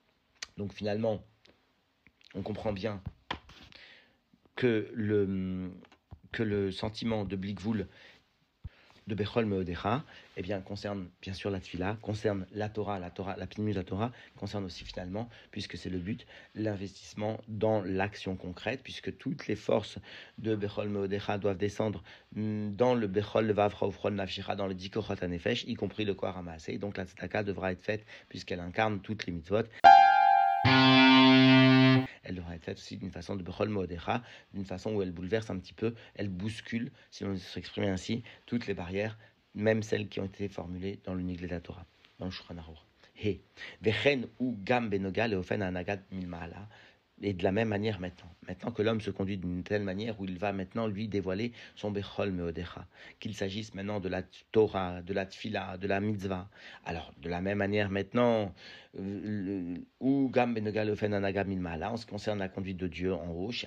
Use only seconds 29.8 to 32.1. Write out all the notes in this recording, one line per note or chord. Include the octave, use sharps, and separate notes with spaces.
F5 G5 G#5
C3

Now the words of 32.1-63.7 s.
elle devra être faite aussi d'une façon de Bechol Meodecha, d'une façon où elle bouleverse un petit peu, elle bouscule, si l'on s'exprime ainsi, toutes les barrières même celles qui ont été formulées dans le de la Torah, dans le Shulchan He, vechen ou gam benoga ofen anagat milmaala. Et de la même manière maintenant, maintenant que l'homme se conduit d'une telle manière où il va maintenant lui dévoiler son Bechol Meodecha, qu'il s'agisse maintenant de la Torah, de la Tfila, de la Mitzvah. Alors, de la même manière maintenant, euh, ou Gam Ofen Anagam en ce qui concerne la conduite de Dieu en haut,